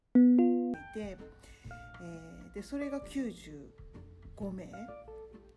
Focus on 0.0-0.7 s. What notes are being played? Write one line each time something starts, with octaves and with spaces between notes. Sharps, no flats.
B3
F4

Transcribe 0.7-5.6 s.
ていて、えー、でそれが95名。